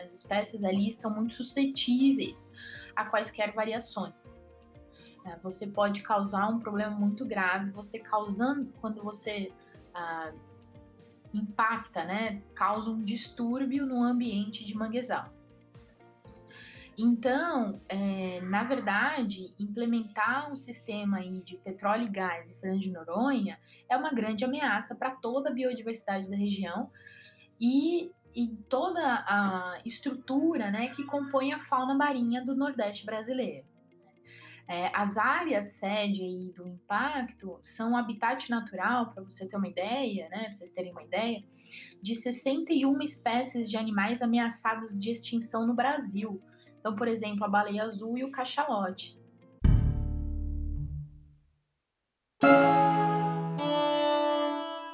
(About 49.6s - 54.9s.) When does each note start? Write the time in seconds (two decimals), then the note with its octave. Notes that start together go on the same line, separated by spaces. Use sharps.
49.64 D1 D3
52.43 E3 C#4 G#4 C#5 F5 E6
53.59 D4 E4